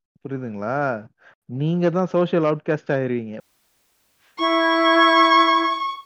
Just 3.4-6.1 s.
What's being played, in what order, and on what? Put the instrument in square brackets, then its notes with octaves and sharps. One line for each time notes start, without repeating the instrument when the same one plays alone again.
[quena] E4 [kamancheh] C#6